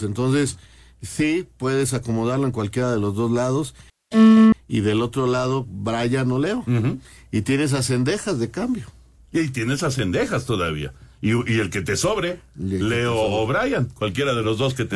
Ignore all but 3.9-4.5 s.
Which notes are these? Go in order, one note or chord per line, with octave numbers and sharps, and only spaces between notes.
A3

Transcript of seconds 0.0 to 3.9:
Entonces, sí, puedes acomodarlo en cualquiera de los dos lados.